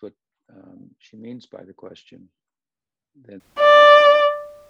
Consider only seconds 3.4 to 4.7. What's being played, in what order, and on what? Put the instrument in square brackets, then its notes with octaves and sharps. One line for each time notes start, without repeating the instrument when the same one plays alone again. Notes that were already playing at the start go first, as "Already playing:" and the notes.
[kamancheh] D5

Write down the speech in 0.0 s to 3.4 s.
what um, she means by the question, then